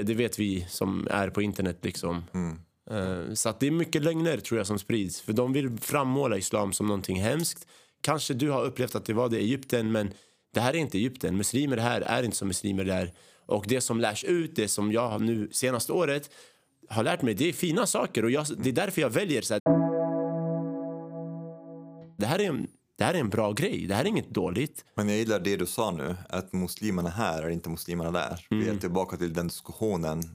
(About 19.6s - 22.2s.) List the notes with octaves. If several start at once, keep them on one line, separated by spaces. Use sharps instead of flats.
E3 C#4 E4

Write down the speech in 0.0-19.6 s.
det vet vi som är på internet. liksom. Eh, Så att det är mycket lögner tror jag som sprids. För de vill frammåla islam som någonting hemskt. Kanske du har upplevt att det var det i Egypten, men det här är inte Egypten. Muslimer här är inte som muslimer där. Och det som lärs ut, det som jag nu senaste året har lärt mig, det är fina saker. Och jag, det är därför jag väljer så här,